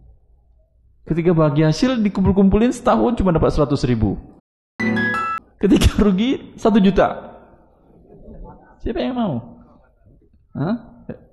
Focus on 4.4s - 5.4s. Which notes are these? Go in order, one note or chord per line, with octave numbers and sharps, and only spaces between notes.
A2 F#3 B3 B6
G#6
E6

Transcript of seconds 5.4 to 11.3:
Ketika rugi satu juta. Siapa yang mau? Hah?